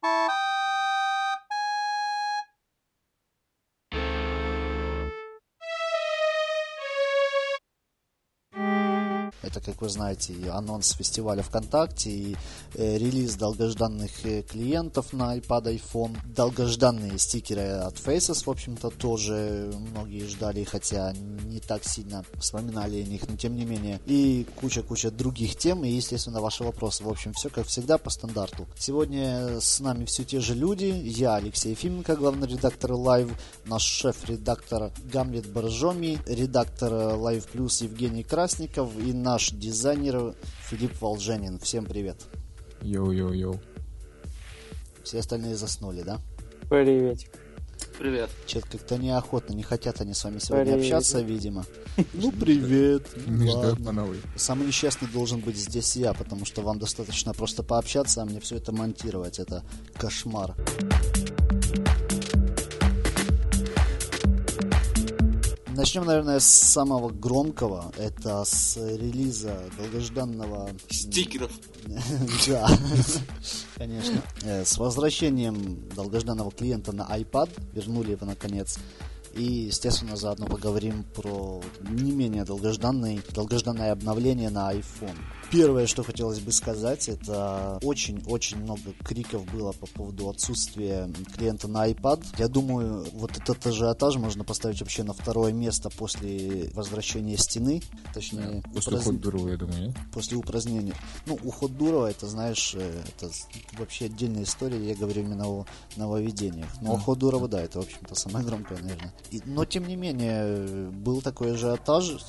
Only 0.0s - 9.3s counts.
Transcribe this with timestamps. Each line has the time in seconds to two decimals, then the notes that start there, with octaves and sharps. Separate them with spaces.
0.04 E4 A5 C#6
0.28 G5 D#6
1.51 G#5
3.93 C#2 D#3 C4 A4
5.59 E5
5.90 D#5
6.76 C#5
8.56 G#3 G4